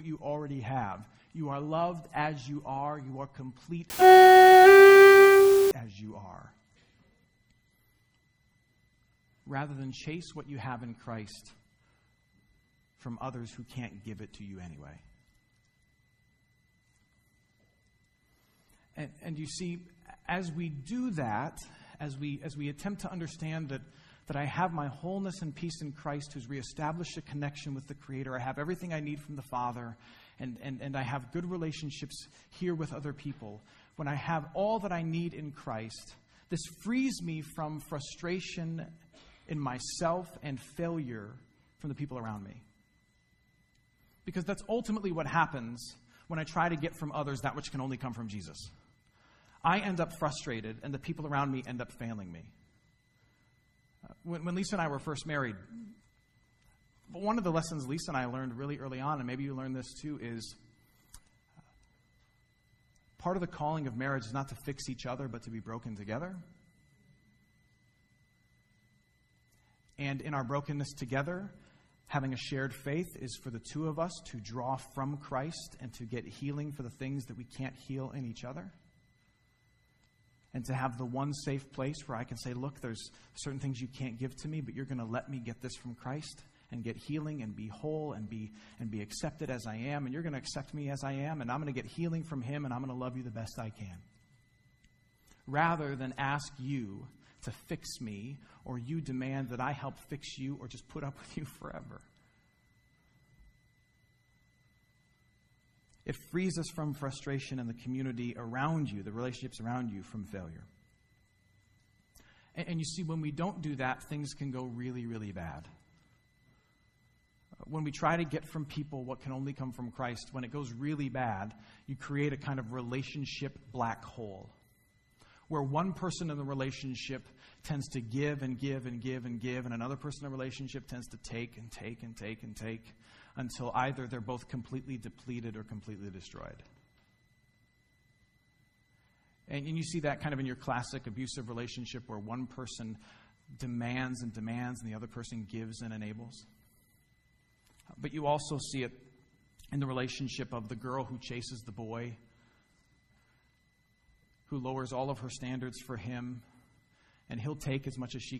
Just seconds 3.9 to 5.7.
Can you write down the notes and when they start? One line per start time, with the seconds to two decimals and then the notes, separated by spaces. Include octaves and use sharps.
4.01 F#4
4.66 G4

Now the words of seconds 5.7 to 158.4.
as you are rather than chase what you have in Christ from others who can't give it to you anyway. And, and you see, as we do that, as we, as we attempt to understand that, that I have my wholeness and peace in Christ who's reestablished a connection with the Creator, I have everything I need from the Father, and, and, and I have good relationships here with other people, when I have all that I need in Christ, this frees me from frustration in myself and failure from the people around me. Because that's ultimately what happens when I try to get from others that which can only come from Jesus. I end up frustrated, and the people around me end up failing me. Uh, when, when Lisa and I were first married, one of the lessons Lisa and I learned really early on, and maybe you learned this too, is part of the calling of marriage is not to fix each other, but to be broken together. And in our brokenness together, having a shared faith is for the two of us to draw from Christ and to get healing for the things that we can't heal in each other. And to have the one safe place where I can say, look, there's certain things you can't give to me, but you're going to let me get this from Christ and get healing and be whole and be and be accepted as I am and you're going to accept me as I am and I'm going to get healing from him and I'm going to love you the best I can. Rather than ask you to fix me or you demand that I help fix you or just put up with you forever. It frees us from frustration in the community around you, the relationships around you from failure. And, and you see, when we don't do that, things can go really, really bad when we try to get from people what can only come from Christ, when it goes really bad, you create a kind of relationship black hole where one person in the relationship tends to give and give and give and give, and another person in the relationship tends to take and take and take and take until either they're both completely depleted or completely destroyed. And, and you see that kind of in your classic abusive relationship where one person demands and demands and the other person gives and enables. But you also see it in the relationship of the girl who chases the boy, who lowers all of her standards for him, and he'll take as much as she